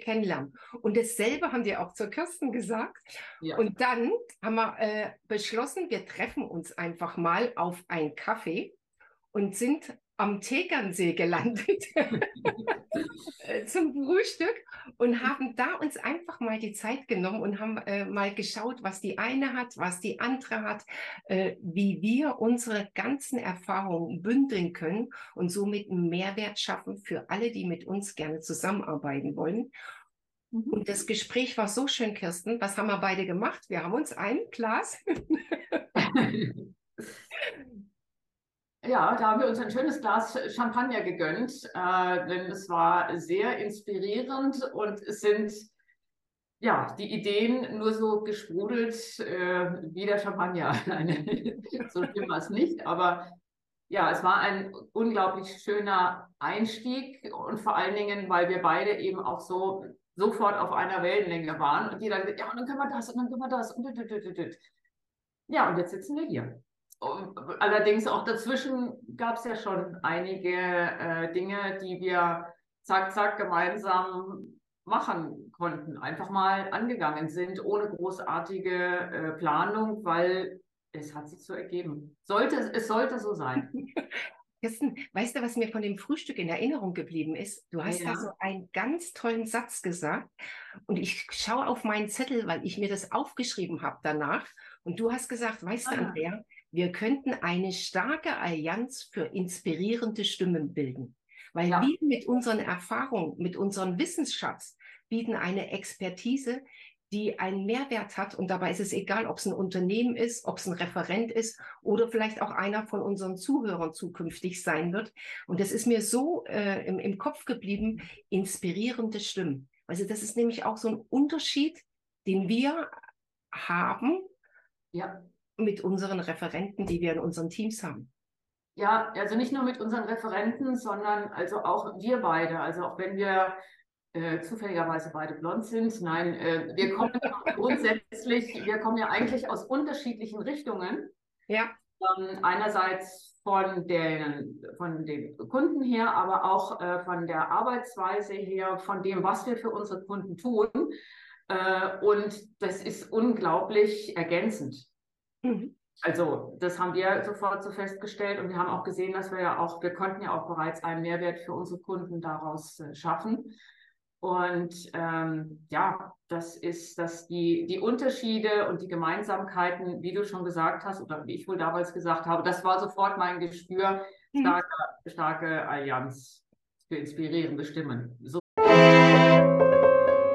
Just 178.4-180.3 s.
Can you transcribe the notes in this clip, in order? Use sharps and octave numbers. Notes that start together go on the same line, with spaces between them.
A4
E3 C4 E4 G#4
C5
C#5
C5
C#5
C5
C#5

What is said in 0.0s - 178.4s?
kennenlernen. Und dasselbe haben die auch zur Kirsten gesagt. Ja. Und dann haben wir äh, beschlossen, wir treffen uns einfach mal auf ein Kaffee und sind am Tegernsee gelandet zum Frühstück und haben da uns einfach mal die Zeit genommen und haben äh, mal geschaut, was die eine hat, was die andere hat, äh, wie wir unsere ganzen Erfahrungen bündeln können und somit einen Mehrwert schaffen für alle, die mit uns gerne zusammenarbeiten wollen. Mhm. Und das Gespräch war so schön, Kirsten. Was haben wir beide gemacht? Wir haben uns ein Glas. Ja, da haben wir uns ein schönes Glas Champagner gegönnt, äh, denn es war sehr inspirierend und es sind ja die Ideen nur so gesprudelt äh, wie der Champagner. so schlimm war es nicht, aber ja, es war ein unglaublich schöner Einstieg und vor allen Dingen, weil wir beide eben auch so sofort auf einer Wellenlänge waren und jeder gesagt, ja, und dann können wir das und dann können wir das und ja, und jetzt sitzen wir hier. Allerdings auch dazwischen gab es ja schon einige äh, Dinge, die wir zack, zack gemeinsam machen konnten, einfach mal angegangen sind, ohne großartige äh, Planung, weil es hat sich so ergeben. Sollte, es sollte so sein. Kirsten, weißt du, was mir von dem Frühstück in Erinnerung geblieben ist? Du hast ja. da so einen ganz tollen Satz gesagt und ich schaue auf meinen Zettel, weil ich mir das aufgeschrieben habe danach und du hast gesagt, weißt ah. du, Andrea, wir könnten eine starke Allianz für inspirierende Stimmen bilden. Weil ja. wir mit unseren Erfahrungen, mit unserem Wissensschatz bieten eine Expertise, die einen Mehrwert hat. Und dabei ist es egal, ob es ein Unternehmen ist, ob es ein Referent ist oder vielleicht auch einer von unseren Zuhörern zukünftig sein wird. Und das ist mir so äh, im, im Kopf geblieben, inspirierende Stimmen. Also das ist nämlich auch so ein Unterschied, den wir haben ja. Mit unseren Referenten, die wir in unseren Teams haben. Ja, also nicht nur mit unseren Referenten, sondern also auch wir beide. Also auch wenn wir äh, zufälligerweise beide blond sind. Nein, äh, wir kommen grundsätzlich, wir kommen ja eigentlich aus unterschiedlichen Richtungen. Ja. Ähm, einerseits von den, von den Kunden her, aber auch äh, von der Arbeitsweise her, von dem, was wir für unsere Kunden tun. Äh, und das ist unglaublich ergänzend. Mhm. Also, das haben wir sofort so festgestellt und wir haben auch gesehen, dass wir ja auch, wir konnten ja auch bereits einen Mehrwert für unsere Kunden daraus äh, schaffen. Und ähm, ja, das ist, dass die, die Unterschiede und die Gemeinsamkeiten, wie du schon gesagt hast, oder wie ich wohl damals gesagt habe, das war sofort mein Gespür, mhm. starke, starke Allianz für inspirierende Stimmen. So